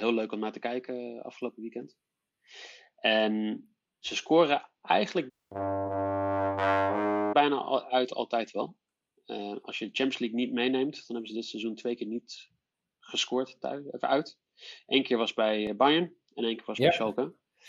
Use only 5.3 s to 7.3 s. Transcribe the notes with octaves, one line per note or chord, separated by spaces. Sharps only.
G2
G2
G2
G#2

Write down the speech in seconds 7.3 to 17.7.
bijna al, uit altijd wel. Uh, als je de Champions League niet meeneemt, dan hebben ze dit seizoen twee keer niet gescoord thuis, even uit. Eén keer was bij Bayern en één keer was Ja. bij Schalke.